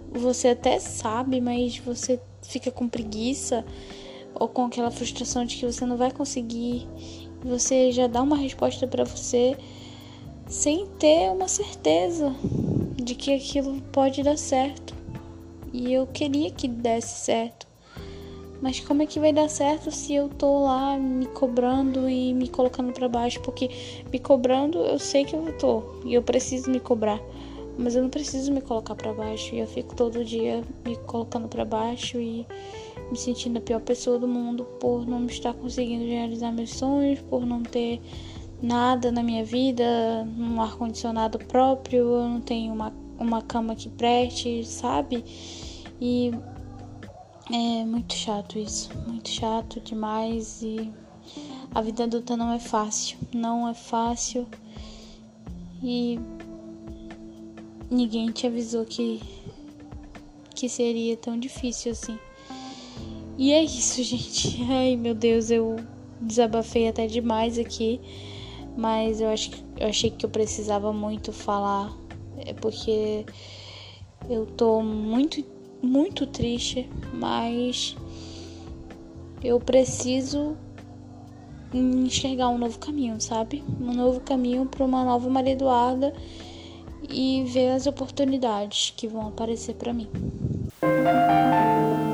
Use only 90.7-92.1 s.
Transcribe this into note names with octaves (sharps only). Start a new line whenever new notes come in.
D#3 C5
C4
F5
C4
D#3 G5
C4
A5
A3
D#3
A3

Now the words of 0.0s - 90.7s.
você até sabe, mas você fica com preguiça ou com aquela frustração de que você não vai conseguir, você já dá uma resposta para você sem ter uma certeza de que aquilo pode dar certo. E eu queria que desse certo. Mas como é que vai dar certo se eu tô lá me cobrando e me colocando para baixo? Porque me cobrando eu sei que eu tô e eu preciso me cobrar, mas eu não preciso me colocar para baixo. E eu fico todo dia me colocando para baixo e me sentindo a pior pessoa do mundo por não estar conseguindo realizar meus sonhos, por não ter nada na minha vida, um ar condicionado próprio, eu não tenho uma, uma cama que preste, sabe? E é muito chato isso, muito chato demais e a vida adulta não é fácil, não é fácil e ninguém te avisou que que seria tão difícil assim. E é isso, gente. Ai, meu Deus, eu desabafei até demais aqui, mas eu acho que eu achei que eu precisava muito falar, é porque eu tô muito muito triste, mas eu preciso enxergar um novo caminho, sabe? Um novo caminho para uma nova Maria Eduarda e ver as oportunidades que vão aparecer para mim.